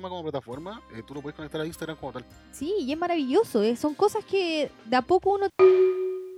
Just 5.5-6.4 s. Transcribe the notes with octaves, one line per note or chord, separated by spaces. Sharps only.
F#4